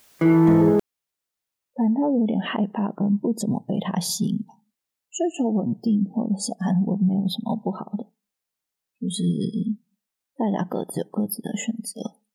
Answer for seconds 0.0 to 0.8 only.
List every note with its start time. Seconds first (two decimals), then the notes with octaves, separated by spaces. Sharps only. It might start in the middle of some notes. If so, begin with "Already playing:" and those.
0.21 E3 A4
0.47 G#2
0.60 G#4